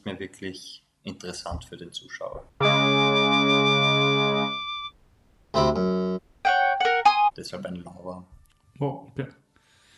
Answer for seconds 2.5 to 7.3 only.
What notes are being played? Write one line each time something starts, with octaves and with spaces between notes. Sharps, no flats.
C#3 G#3 D6
D2 C3 C5 E5 B5 D6
F#2
C#5 F#5 G5
A#4 F#5
G#5 C6 D#6